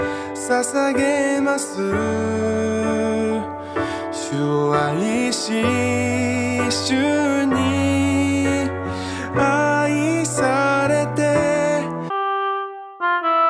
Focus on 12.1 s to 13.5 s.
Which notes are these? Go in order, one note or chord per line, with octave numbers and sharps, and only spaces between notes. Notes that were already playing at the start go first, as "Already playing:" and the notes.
Already playing: G4
F4
E4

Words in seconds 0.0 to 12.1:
捧げます主を愛し主に愛されて